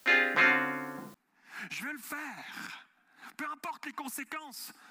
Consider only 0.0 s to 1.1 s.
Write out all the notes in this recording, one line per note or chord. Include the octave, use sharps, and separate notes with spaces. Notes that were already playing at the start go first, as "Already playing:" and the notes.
C4 D4 F4 G4 G#4
D3 C4 C#4 F4 F#4